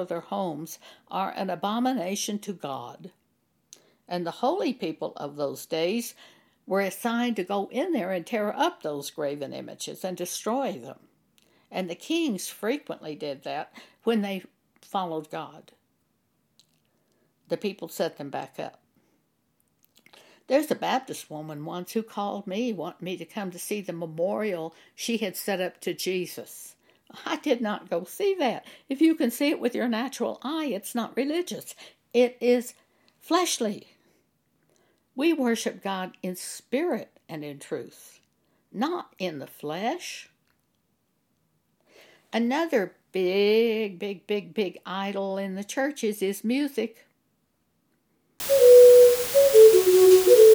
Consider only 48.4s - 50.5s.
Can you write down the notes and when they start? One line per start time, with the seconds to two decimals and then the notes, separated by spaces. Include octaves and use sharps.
48.49 C#5
48.60 B4
49.34 C#5
49.53 A4
49.73 F#4
49.92 F#4
50.11 F#4
50.28 B4
50.36 A4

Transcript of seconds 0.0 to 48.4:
their homes, are an abomination to God. And the holy people of those days were assigned to go in there and tear up those graven images and destroy them. And the kings frequently did that when they followed God. The people set them back up. There's a Baptist woman once who called me, wanting me to come to see the memorial she had set up to Jesus. I did not go see that. If you can see it with your natural eye, it's not religious, it is fleshly. We worship God in spirit and in truth, not in the flesh. Another big, big, big, big idol in the churches is music.